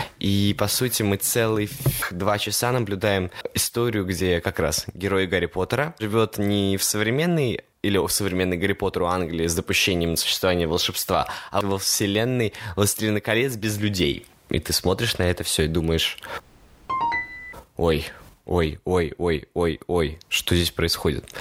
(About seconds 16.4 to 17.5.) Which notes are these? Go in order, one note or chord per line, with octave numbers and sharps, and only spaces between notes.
C6
A#5
B6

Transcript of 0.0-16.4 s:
и, по сути, мы целые два часа наблюдаем историю, где как раз герой Гарри Поттера живет не в современной или в современной Гарри Поттеру Англии с допущением существования волшебства, а во вселенной «Властелина колец» без людей. И ты смотришь на это все и думаешь,